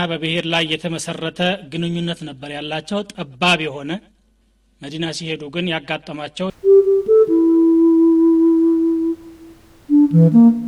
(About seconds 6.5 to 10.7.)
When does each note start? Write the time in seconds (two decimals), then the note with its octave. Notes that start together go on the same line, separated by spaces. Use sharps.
6.65 G4
6.85 G4
7.07 A4
7.29 E4
9.90 D4
10.12 E3
10.33 A#3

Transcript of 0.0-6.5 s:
በብሔር ላይ የተመሰረተ ግንኙነት ነበር ያላቸው። ጠባብ የሆነ መዲና ሲሄዱ ግን ያጋጠማቸው